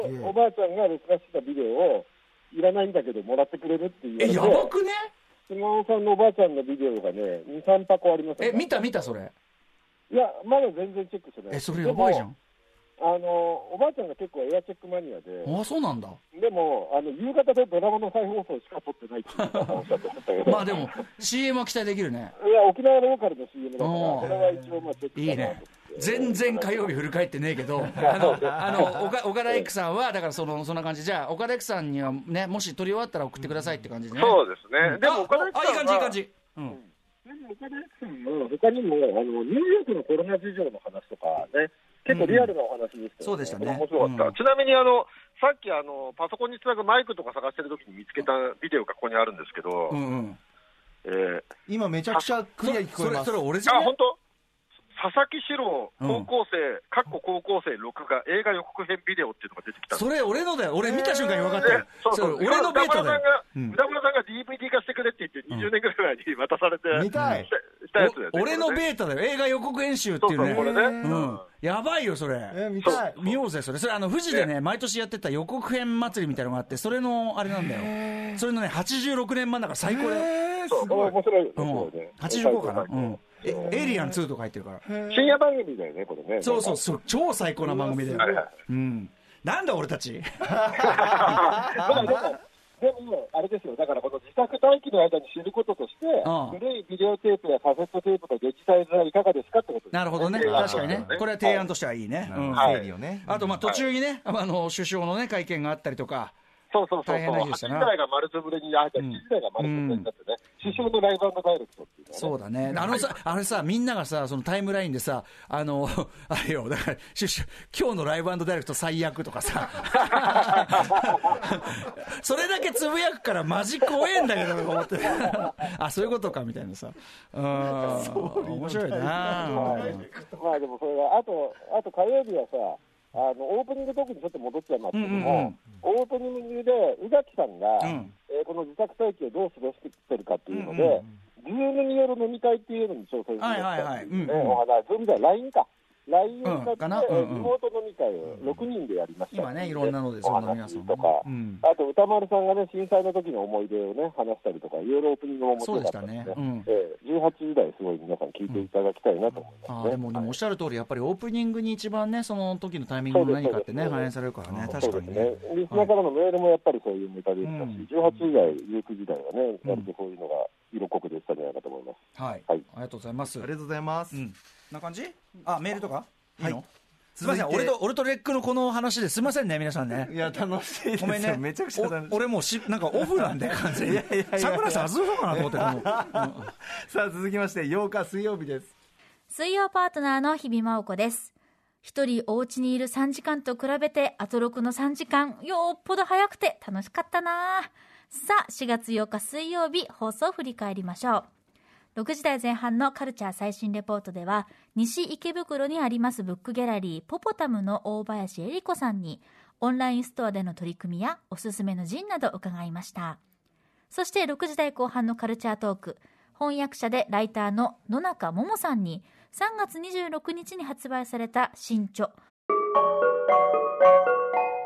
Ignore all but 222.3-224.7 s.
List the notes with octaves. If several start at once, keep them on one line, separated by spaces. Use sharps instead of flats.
G#4
D5 G#5 C#6
B4
D5 F#5 C#6
A4
C#5 F#5 C#6
B4
F#5 A5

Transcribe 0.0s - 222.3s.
のおばあちゃんが録画してたビデオを、いらないんだけど、もらってくれるって言えやばくね？島尾さんのおばあちゃんのビデオがね、2、3箱ありますえ見た見たそれ。いや、まだ全然チェックしてない。えそれやばいじゃん。あの、おばあちゃんが結構エアチェックマニアで、あそうなんだ。でも、あの、夕方でドラマの再放送しか撮ってないっていう まあでも CM は期待できるね。いや、沖縄ローカルの CM だから、それは一応まあチェックいいね全然火曜日振り返ってねえけど、 あの、あの、岡岡田育さんは、だからその、そんな感じ。じゃあ、岡田育さんにはね、もし撮り終わったら送ってくださいって感じでね。そうですね。でも、岡田あ、あいい感じ、いい感じ。じ。うん。でも岡田さんも、他にも、あの、ニューヨークのコロナ事情の話とかね、結構リアルなお話でしたよね。そうでしたね面白かった。うんちなみに、あの、さっき、あの、パソコンにつなぐマイクとか探してる時に見つけたビデオがここにあるんですけど、うんうん。えー今めちゃくちゃクリアに聞こえますそれそれ。俺じゃあ、ね本当？佐々木史郎、うん高校生、かっこ高校生録画、映画予告編ビデオっていうのが出てきたそれ俺のだよ。俺見た瞬間に分かったでよ。そうそう俺のベータだよ。歌村さんが、歌村さんが DVD 化してくれって言って、20年ぐらい前に渡されて、見たいしたやつだよ俺のベータだよ。映画予告編集っていうそうそう、これね。ね。うん。やばいよ、それ。え見たい見ようぜ、それ。それ、あの、富士でね、毎年やってた予告編祭りみたいなのがあって、それの、あれなんだよ。それのね、86年版だから最高だよ。えー、そうすごい。面白いね。85かな？エイリアン2とか入ってるから。深夜番組だよね、これね。そうそう、そう超最高な番組だよ。うん。なんだ俺たち。まあでも、でも、あれですよ、だからこの自宅待機の間に知ることとして、うん古いビデオテープやカセットテープのデジタイズはいかがですかってことですなるほどね。はい確かにね。これは提案としてはいいね。うんはい整理をね。あと、まあ、途中にね、あの、首相のね、会見があったりとか、そうそうそうそう。大変な日で8したな時台が丸つぶれに、あ、7時 台が丸つぶれになってね、首相のライブダイレクトっていうねそうだね。あのさ、あれさ、みんながさ、そのタイムラインでさ、あの、あれよ、だから、シュッシュ今日のライブダイレクト最悪とかさ、それだけつぶやくからマジ怖えんだけど、とか思って。あ、そういうことか、みたいなさ。うん。面白いなまあでもそれは、あと、あと火曜日はさ、あのオープニングトークにちょっと戻っちゃいますけども、うんうんうんオープニングで宇垣さんが、うん。えーこの自宅待機をどう過ごしてるかっていうので、ズームによる飲み会っていうのに挑戦しましたんねお話。ズームじゃない LINE か。LINE を使って、リモート飲み会を6人でやりました、今ねいろんなのでそおんな皆さんも話とか、うん。あと歌丸さんがね、震災の時の思い出をね、話したりとか、いろいろオープニングも面白かったので、そうでしたね。ええ。18時台、すごい皆さん聞いていただきたいなと思います、ねあーでも、でもおっしゃる通り、やっぱりオープニングに一番ね、その時のタイミングの何かってね、反映されるからね、そ確かにね。リスナーからのメールもやっぱりそういうネタでしたし、うん。18時台、19時台はね、割とそういうのが色濃く出てたんじゃないかと思います。はい。はいありがとうございます。ありがとうございます。うん。な感じ？あ、メールとか？いいの、はいすみません、俺と、俺とレックのこの話ですみませんね、皆さんねい。や、楽しいですよ。ごめんね。めちゃくちゃ楽しい。お俺もうし、なんかオフなんで、完全に。いやいやいやいや桜さん外そうかなと思って、も う さあ、続きまして、8日水曜日です。水曜パートナーの日々真央子です。一人お家にいる3時間と比べて、アトロクの3時間、よっぽど早くて楽しかったな さあ、4月8日水曜日、放送を振り返りましょ う。6時台前半のカルチャー最新レポートでは、西池袋にありますブックギャラリー、ポポタムの大林恵理子さんに、オンラインストアでの取り組みやおすすめのジンなど伺いました。そして6時台後半のカルチャートーク、翻訳者でライターの野中桃さんに、3月26日に発売された新著、